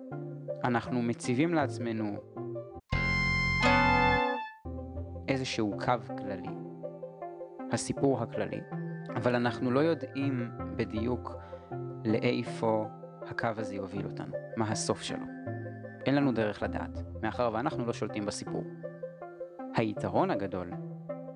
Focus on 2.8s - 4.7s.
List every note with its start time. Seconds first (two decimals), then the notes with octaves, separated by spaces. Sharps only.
2.92 F1 E2 C6
3.62 B3 C#4 A5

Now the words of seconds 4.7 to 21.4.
איזשהו קו כללי, הסיפור הכללי, אבל אנחנו לא יודעים בדיוק לאיפה הקו הזה יוביל אותנו, מה הסוף שלו. אין לנו דרך לדעת, מאחר ואנחנו לא שולטים בסיפור. היתרון הגדול,